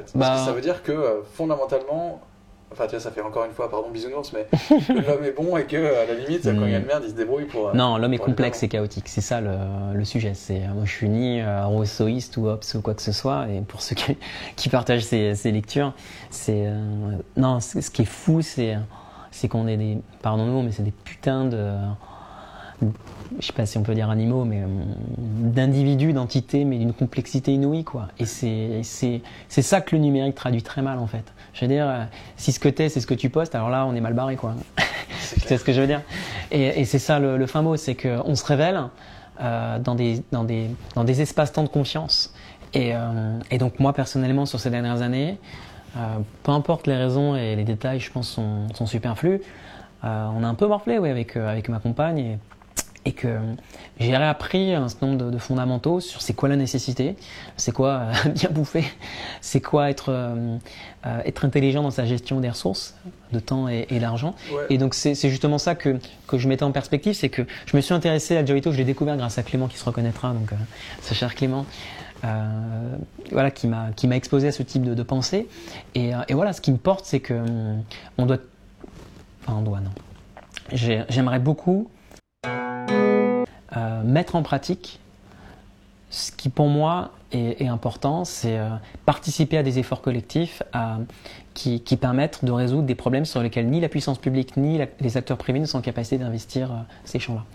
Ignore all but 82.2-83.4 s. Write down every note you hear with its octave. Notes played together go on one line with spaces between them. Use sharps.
B2
G#3 B3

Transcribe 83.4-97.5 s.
euh, mettre en pratique ce qui pour moi est, est important, c'est euh, participer à des efforts collectifs à- qui, qui, permettent de résoudre des problèmes sur lesquels ni la puissance publique ni les acteurs privés ne sont capables d'investir euh, ces champs-là.